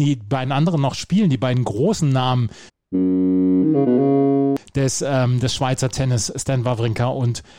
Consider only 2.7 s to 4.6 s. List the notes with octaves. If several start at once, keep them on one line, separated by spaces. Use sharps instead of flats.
F#2
D#3
C#3
B2
C#3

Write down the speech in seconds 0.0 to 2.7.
die beiden anderen noch spielen, die beiden großen Namen